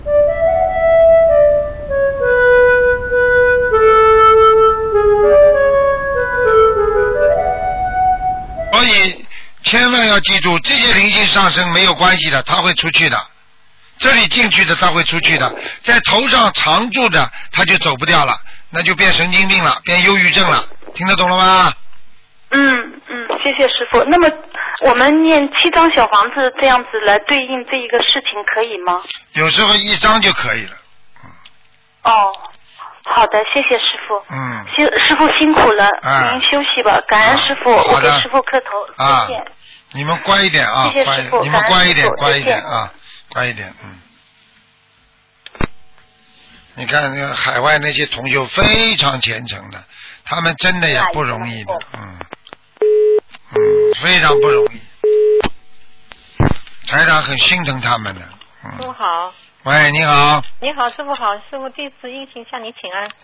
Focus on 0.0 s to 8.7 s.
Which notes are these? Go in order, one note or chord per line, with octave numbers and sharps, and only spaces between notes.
D5
E5
F#5
E5
D5
C#5
B4
B4
A4
G#4
D5
C#5
B4
A4
G#4
B4
D5
E5
F#5
E5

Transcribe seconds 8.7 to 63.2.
所以千万要记住，这些灵性上升没有关系的，它会出去的。这里进去的，他会出去的；在头上常住的，他就走不掉了，那就变神经病了，变忧郁症了。听得懂了吗？嗯嗯，谢谢师傅。那么我们念七张小房子这样子来对应这一个事情可以吗？有时候一张就可以了。哦，好的，谢谢师傅。嗯。辛师傅辛苦了，啊您休息吧。感恩师傅，我给师傅磕头，啊再见。你们乖一点啊，谢谢师傅，你们乖一点乖一点啊，乖一点，嗯。你看那个海外那些同修非常虔诚的，他们真的也不容易的，嗯，嗯，非常不容易。台长很心疼他们的，嗯师傅好，喂，你好，你好，师傅好，师傅弟子殷勤向你请安。